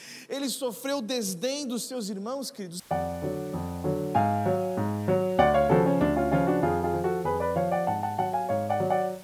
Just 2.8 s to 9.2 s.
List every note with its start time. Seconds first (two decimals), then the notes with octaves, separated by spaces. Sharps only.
2.91 F2 D5 F#5
3.22 D3 F#3
3.54 F2
3.84 D3 F#3
4.15 G#2 F5 G#5
4.46 F#3
4.77 G#2
5.08 F#3
5.38 D2 D5 F#5
5.54 C#5 F5
5.69 C#3 F3 F#4 A4
5.86 C#4
6.01 D2 D4
6.16 C#4 F4
6.31 C#3 F3 C#4 F4
6.47 D4 F#4
6.63 F2 F4 G#4
6.83 F4 G#4
6.94 F3
7.04 F#4 A4
7.24 F2 G#4 B4
7.40 B4 D5
7.56 F3 C#5 F5
7.71 D5 F#5
7.87 G#2 F#5 A5
8.03 F#5 A5
8.18 F#3 F#5 A5
8.33 F5 G#5
8.49 G#2 C#5 F5
8.69 D5 F#5
8.80 F#3
8.90 D5 F#5